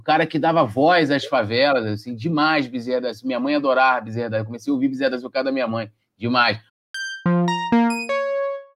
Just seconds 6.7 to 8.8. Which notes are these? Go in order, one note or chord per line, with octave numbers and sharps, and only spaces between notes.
G6
F3
A#5
A#3
D#7
C#5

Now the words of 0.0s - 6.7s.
cara que dava voz às favelas, assim, demais Bezerra da Silva. Minha mãe adorava Bezerra da Silva. Comecei a ouvir Bezerra da Silva por da minha mãe. Demais.